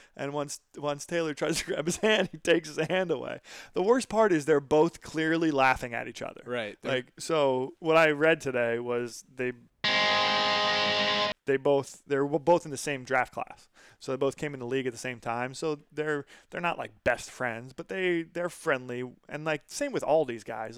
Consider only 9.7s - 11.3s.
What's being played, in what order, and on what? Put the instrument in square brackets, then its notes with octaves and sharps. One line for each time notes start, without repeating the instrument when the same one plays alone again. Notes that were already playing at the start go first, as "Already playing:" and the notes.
[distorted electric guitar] G#3 C4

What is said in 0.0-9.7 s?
And once once Taylor tries to grab his hand, he takes his hand away. The worst part is they're both clearly laughing at each other. Right. Like so, what I read today was they